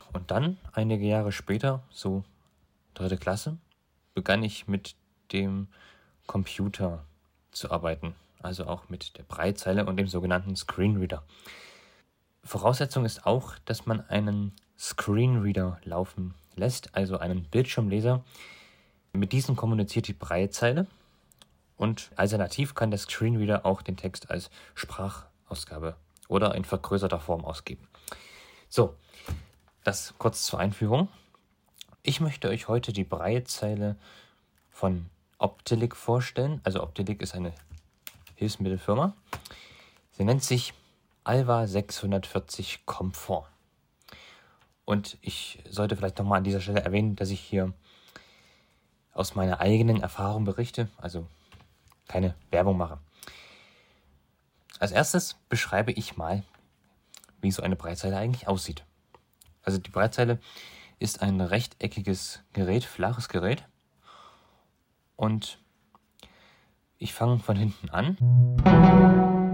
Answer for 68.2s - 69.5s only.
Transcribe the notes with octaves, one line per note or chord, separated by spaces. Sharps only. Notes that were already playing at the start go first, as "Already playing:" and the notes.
Already playing: B2
D3
F#3
E3
F#3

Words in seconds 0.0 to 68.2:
Und dann, einige Jahre später, so dritte Klasse, begann ich mit dem Computer zu arbeiten, also auch mit der Breitzeile und dem sogenannten Screenreader. Voraussetzung ist auch, dass man einen Screenreader laufen lässt, also einen Bildschirmleser. Mit diesem kommuniziert die Breitzeile und alternativ kann der Screenreader auch den Text als Sprachausgabe oder in vergrößerter Form ausgeben. So, das kurz zur Einführung. Ich möchte euch heute die Breitzeile von Optilic vorstellen. Also Optilic ist eine Hilfsmittelfirma. Sie nennt sich Alva 640 Komfort. Und ich sollte vielleicht nochmal an dieser Stelle erwähnen, dass ich hier aus meiner eigenen Erfahrung berichte, also keine Werbung mache. Als erstes beschreibe ich mal, wie so eine Breitzeile eigentlich aussieht. Also die Breitzeile ist ein rechteckiges Gerät, flaches Gerät, und ich fange von hinten an.